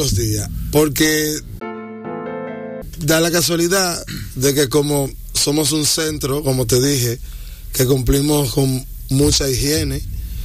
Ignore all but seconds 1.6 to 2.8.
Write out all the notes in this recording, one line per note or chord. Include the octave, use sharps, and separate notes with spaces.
A2 F4 A4
E3 G#3 B3 F4 A4
A4 C5
A2 C5 E5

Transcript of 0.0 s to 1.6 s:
los días, porque